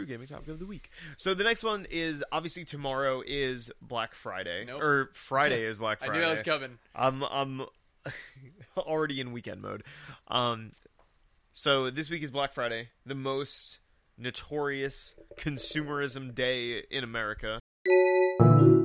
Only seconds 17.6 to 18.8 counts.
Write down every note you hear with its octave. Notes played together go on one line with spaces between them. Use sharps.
F#4 C#5 A5 B6 D#7
A#2 D3 E3 E6
C#4 E4 F#4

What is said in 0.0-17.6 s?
gaming topic of the week. So the next one is obviously tomorrow is Black Friday, Nope. or Friday is Black Friday. I Friday. knew that was coming. I'm I'm already in weekend mode. Um, so this week is Black Friday, the most notorious consumerism day in America.